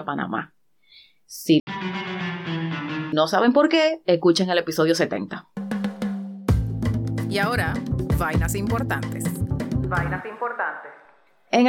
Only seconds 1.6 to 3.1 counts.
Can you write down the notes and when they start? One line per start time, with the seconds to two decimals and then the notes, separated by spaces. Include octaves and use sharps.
1.70 G3
1.83 F#3
1.95 G3
2.07 F#3
2.20 F3
2.46 E3
2.72 D3
2.89 D#3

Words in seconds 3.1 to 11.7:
no saben por qué, escuchen el episodio 70. Y ahora, vainas importantes En